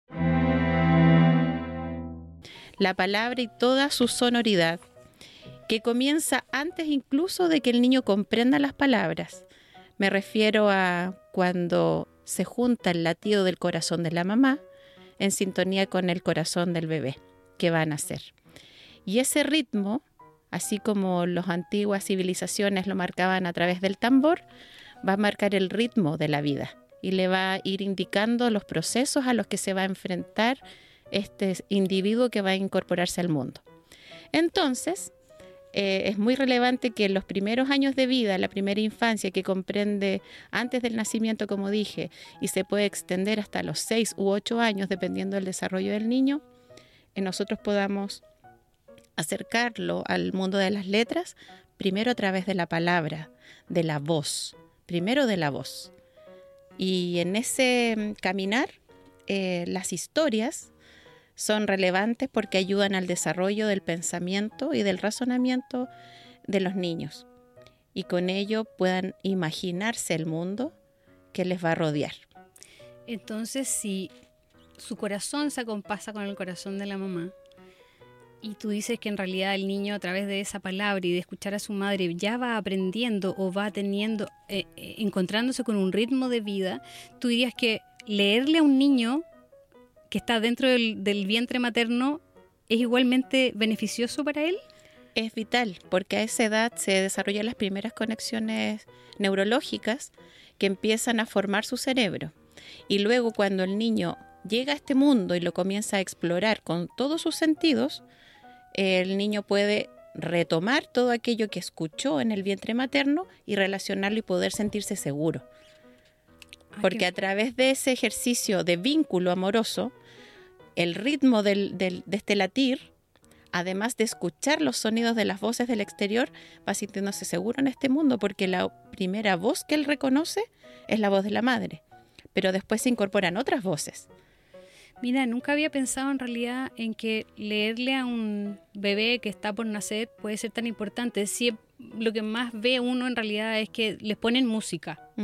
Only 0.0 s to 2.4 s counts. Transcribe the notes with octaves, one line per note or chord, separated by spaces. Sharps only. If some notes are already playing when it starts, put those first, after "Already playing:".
E2 E3 C4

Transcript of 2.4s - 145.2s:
La palabra y toda su sonoridad, que comienza antes incluso de que el niño comprenda las palabras. Me refiero a cuando se junta el latido del corazón de la mamá en sintonía con el corazón del bebé que va a nacer. Y ese ritmo, así como las antiguas civilizaciones lo marcaban a través del tambor, va a marcar el ritmo de la vida y le va a ir indicando los procesos a los que se va a enfrentar este individuo que va a incorporarse al mundo. Entonces, eh, es muy relevante que en los primeros años de vida, la primera infancia que comprende antes del nacimiento, como dije, y se puede extender hasta los 6 u 8 años, dependiendo del desarrollo del niño, en nosotros podamos acercarlo al mundo de las letras, primero a través de la palabra, de la voz, primero de la voz. Y en ese caminar, eh, las historias son relevantes porque ayudan al desarrollo del pensamiento y del razonamiento de los niños y con ello puedan imaginarse el mundo que les va a rodear. Entonces, si su corazón se acompasa con el corazón de la mamá, y tú dices que en realidad el niño a través de esa palabra y de escuchar a su madre ya va aprendiendo o va teniendo, eh, eh, encontrándose con un ritmo de vida, tú dirías que leerle a un niño que está dentro del, vientre materno es igualmente beneficioso para él? Es vital, porque a esa edad se desarrollan las primeras conexiones neurológicas que empiezan a formar su cerebro. Y luego cuando el niño llega a este mundo y lo comienza a explorar con todos sus sentidos, el niño puede retomar todo aquello que escuchó en el vientre materno y relacionarlo y poder sentirse seguro. Porque a través de ese ejercicio de vínculo amoroso, el ritmo del, de este latir, además de escuchar los sonidos de las voces del exterior, va sintiéndose seguro en este mundo, porque la primera voz que él reconoce es la voz de la madre, pero después se incorporan otras voces. Mira, nunca había pensado en realidad en que leerle a un bebé que está por nacer puede ser tan importante. Lo que más ve uno en realidad es que les ponen música.